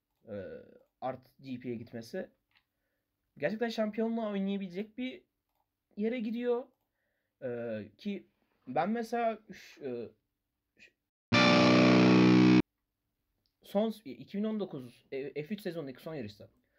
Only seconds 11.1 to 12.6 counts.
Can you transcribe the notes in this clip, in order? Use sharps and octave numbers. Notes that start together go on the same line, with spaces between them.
B1 D5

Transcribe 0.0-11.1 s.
Ee, Art GP'ye gitmesi. Gerçekten şampiyonluğa oynayabilecek bir yere gidiyor. Ee, ki ben mesela e,